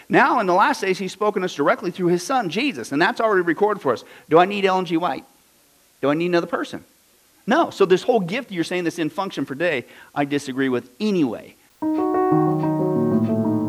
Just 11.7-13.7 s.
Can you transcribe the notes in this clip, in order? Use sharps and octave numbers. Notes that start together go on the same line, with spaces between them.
D#4
F#4
F#4
D#3
F#3
D#4
F#3
A#2
A2
A3
D#4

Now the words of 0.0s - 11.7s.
Now, in the last days, He's spoken to us directly through His Son, Jesus, and that's already recorded for us. Do I need Ellen G. White? Do I need another person? No. So this whole gift you're saying that's in function for today, I disagree with anyway.